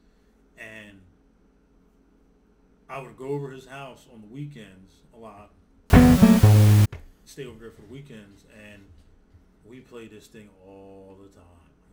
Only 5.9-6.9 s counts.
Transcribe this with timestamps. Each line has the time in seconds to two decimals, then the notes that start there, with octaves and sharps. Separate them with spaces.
5.92 G1 E2 C3 B3
6.21 F#3 A3 A#3
6.43 G#2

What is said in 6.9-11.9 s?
stay over there for the weekends, and we played this thing all the time,